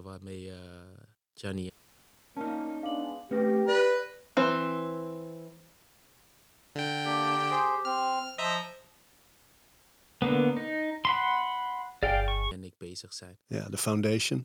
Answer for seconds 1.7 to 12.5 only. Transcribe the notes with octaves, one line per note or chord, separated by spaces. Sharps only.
A#3 C#4 D#4 A5 F6
G#3 B3 D4 F5 D6 F#7
A3 C4 C#4 G4 B4 F6 A#6
B4 D5 A#6
E3 C4
D3 G5
A#3 D4 G4
G#4 C5
C4 F6
F3 C5 D#5 E5 A#5
D3 A#3 B3
D#4
F#5 B5 C6
G1 G#4 D5 F5 G5
C#6